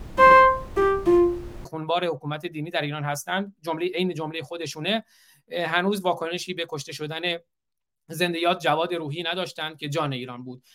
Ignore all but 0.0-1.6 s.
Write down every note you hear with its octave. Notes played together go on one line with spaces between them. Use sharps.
C5
G4
F4